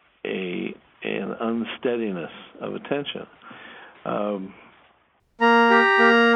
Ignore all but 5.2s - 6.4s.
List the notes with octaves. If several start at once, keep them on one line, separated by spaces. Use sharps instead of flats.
A#3 A#5
G4
A#3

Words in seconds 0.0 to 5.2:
a an unsteadiness of attention. Um,